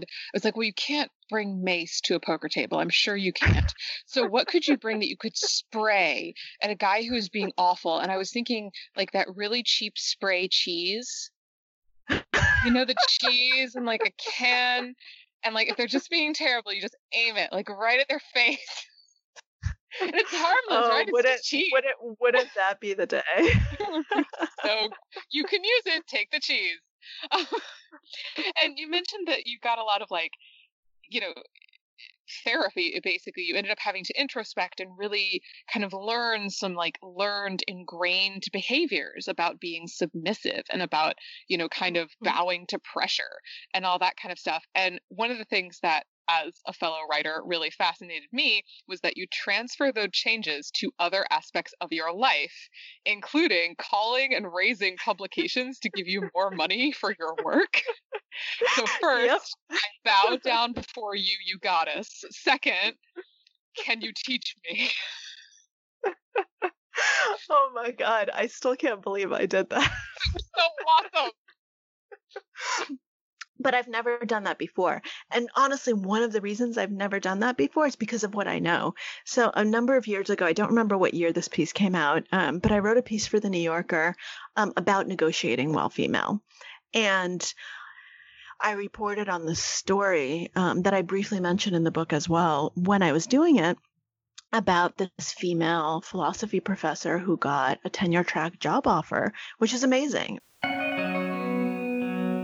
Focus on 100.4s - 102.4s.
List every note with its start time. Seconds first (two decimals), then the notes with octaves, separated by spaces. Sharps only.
100.64 C#4 F#5
100.80 D#5
100.92 F#5
100.97 F#3 D#5
101.15 C#5
101.33 B3
101.67 B3
102.02 F#3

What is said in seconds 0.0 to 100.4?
I was like, well, you can't bring mace to a poker table. I'm sure you can't. So what could you bring that you could spray at a guy who is being awful? And I was thinking like that really cheap spray cheese. You know, the cheese and like a can. And like if they're just being terrible, you just aim it like right at their face it's harmless, oh, right? It's it, cheap. Would it, wouldn't that be the day? so you can use it. Take the cheese. and you mentioned that you got a lot of like, you know, therapy basically you ended up having to introspect and really kind of learn some like learned ingrained behaviors about being submissive and about you know kind of mm-hmm. bowing to pressure and all that kind of stuff and one of the things that as a fellow writer really fascinated me was that you transfer those changes to other aspects of your life, including calling and raising publications to give you more money for your work. so first, yep. I bow down before you, you goddess. Second, can you teach me? oh my god, I still can't believe I did that. so awesome but I've never done that before. And honestly, one of the reasons I've never done that before is because of what I know. So a number of years ago, I don't remember what year this piece came out, um, but I wrote a piece for the New Yorker um, about negotiating while female. And I reported on the story um, that I briefly mentioned in the book as well when I was doing it about this female philosophy professor who got a tenure track job offer, which is amazing,